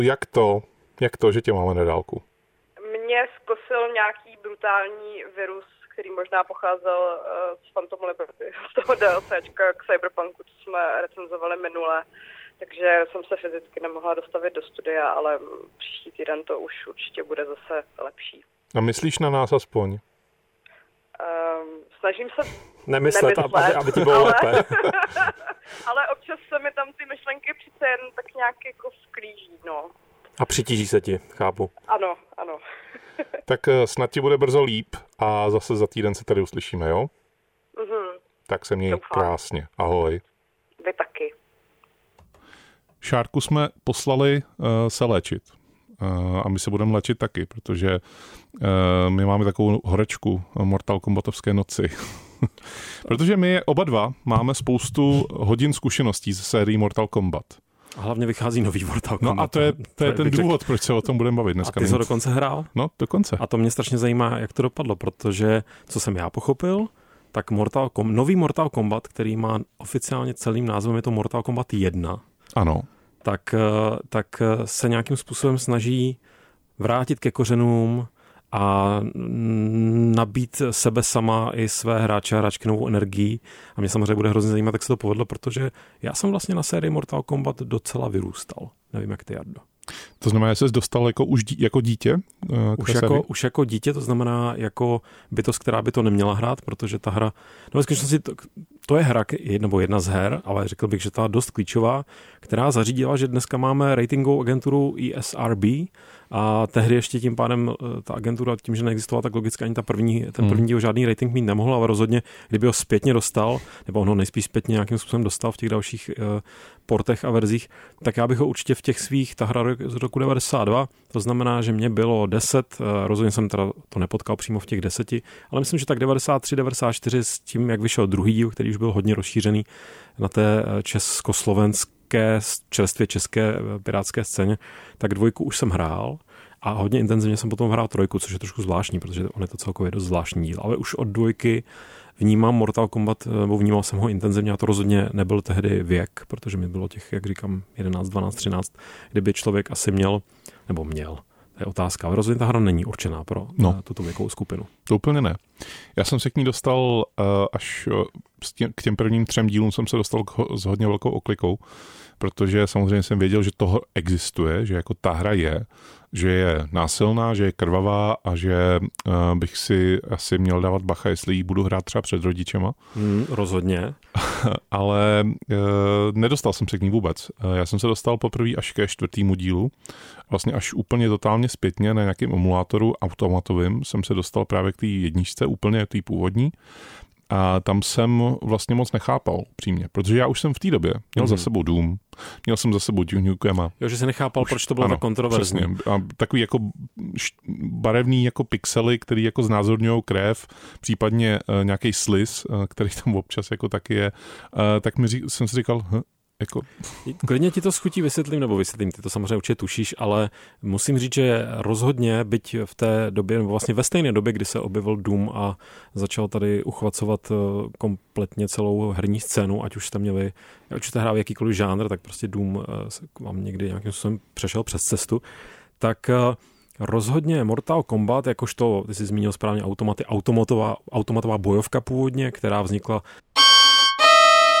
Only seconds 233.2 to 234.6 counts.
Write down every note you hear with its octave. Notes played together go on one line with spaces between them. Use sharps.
C#6 G6
D#5 E5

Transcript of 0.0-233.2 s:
Jak to, jak to, že tě máme na dálku? Mě zkosil nějaký brutální virus, který možná pocházel uh, z Phantom Liberty, z toho DLCčka k Cyberpunku, co jsme recenzovali minule. Takže jsem se fyzicky nemohla dostavit do studia, ale příští týden to už určitě bude zase lepší. A myslíš na nás aspoň? Um, snažím se nemyslet, nemyslet aby, aby ti bylo ale, lépe. ale občas se mi tam ty myšlenky přece jen tak nějak jako sklíží, no. A přitíží se ti, chápu. Ano, ano. tak eh, snad ti bude brzo líp a zase za týden se tady uslyšíme, jo? Mhm. Tak se měj Doufám. krásně. Ahoj. Vy taky. Šárku jsme poslali uh, se léčit. Uh, a my se budeme léčit taky, protože uh, my máme takovou horečku Mortal Kombatovské noci. Protože my oba dva máme spoustu hodin zkušeností ze sérii Mortal Kombat. A hlavně vychází nový Mortal Kombat. No a to je, to je ten důvod, řek... proč se o tom budeme bavit dneska. A ty jsi ho dokonce hrál? No, dokonce. A to mě strašně zajímá, jak to dopadlo, protože, co jsem já pochopil, tak Mortal Kom- nový Mortal Kombat, který má oficiálně celým názvem, je to Mortal Kombat 1. Ano. Tak, eh, tak se nějakým způsobem snaží vrátit ke kořenům a nabít sebe sama i své hráče a hráčky novou energii. A mě samozřejmě bude hrozně zajímat, jak se to povedlo, protože já jsem vlastně na sérii Mortal Kombat docela vyrůstal. Nevím, jak ty, Jardo. To znamená, že jsi dostal jako, už dí, jako dítě? Uh, už, jako, už jako dítě, to znamená jako bytost, která by to neměla hrát, protože ta hra, no ve skutečnosti to, to je hra, nebo jedna z her, ale řekl bych, že ta dost klíčová, která zařídila, že dneska máme ratingovou agenturu ESRB, a tehdy ještě tím pádem eh, ta agentura, tím, že neexistovala, tak logicky ani ta první, ten první díl žádný rating mít nemohl, ale rozhodně, kdyby ho zpětně dostal, nebo on ho nejspíš zpětně nějakým způsobem dostal v těch dalších uh, portech a verzích, tak já bych ho určitě v těch svých, ta hra z roku 92, to znamená, že mě bylo 10, uh, rozhodně jsem teda to nepotkal přímo v těch deseti, ale myslím, že tak 93, 94 s tím, jak vyšel druhý díl, který už byl hodně rozšířený na té československé české, čerstvě české pirátské scéně, tak dvojku už jsem hrál a hodně intenzivně jsem potom hrál trojku, což je trošku zvláštní, protože on je to celkově dost zvláštní díl. Ale už od dvojky vnímám Mortal Kombat, nebo vnímal jsem ho intenzivně a to rozhodně nebyl tehdy věk, protože mi bylo těch, jak říkám, 11, 12, 13, kdyby člověk asi měl, nebo měl, to je otázka, ale rozhodně ta hra není určená pro no. tuto věkovou skupinu. To úplně ne. Já jsem se k ní dostal uh, až uh, k těm prvním třem dílům jsem se dostal k ho, s hodně velkou oklikou, protože samozřejmě jsem věděl, že toho existuje, že jako ta hra je, že je násilná, že je krvavá a že uh, bych si asi měl dávat bacha, jestli ji budu hrát třeba před rodičema. Hmm, rozhodně. Ale uh, nedostal jsem se k ní vůbec. Uh, já jsem se dostal poprvé až ke čtvrtému dílu. Vlastně až úplně totálně zpětně na nějakém emulátoru automatovým jsem se dostal právě k té jedničce, úplně té původní. A tam jsem vlastně moc nechápal přímě, protože já už jsem v té době měl mm-hmm. za mhm. sebou Doom, měl jsem za sebou Duke Nukema. Jo, že se nechápal, už, proč to bylo ano, tak kontroverzní. Přesně. A takový jako barevný jako pixely, který jako znázorňují krev, případně uh, nějaký sliz, uh, který tam občas jako taky je, uh, tak mi řík, jsem si říkal, hm, jako... Klidně ti to schutí vysvětlím, nebo vysvětlím, ty to samozřejmě určitě tušíš, ale musím říct, že rozhodně, byť v té době, nebo vlastně ve stejné době, kdy se objevil Doom a začal tady uchvacovat eh, kompletně celou herní scénu, ať už jste měli, ať už jste hráli jakýkoliv žánr, tak prostě Doom eh, vám někdy nějakým způsobem přešel přes cestu, tak eh, Rozhodně Mortal Kombat, jakožto, ty jsi zmínil správně automaty, automatová, automatová bojovka původně, která vznikla